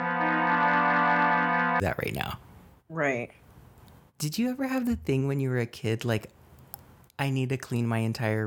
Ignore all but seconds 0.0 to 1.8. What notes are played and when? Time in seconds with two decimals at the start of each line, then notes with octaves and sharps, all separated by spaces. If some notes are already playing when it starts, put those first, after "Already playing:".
Already playing: F3 B3
0.19 D#4
0.49 D4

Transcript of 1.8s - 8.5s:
that right now Right. did you ever have the thing when you were a kid like i need to clean my entire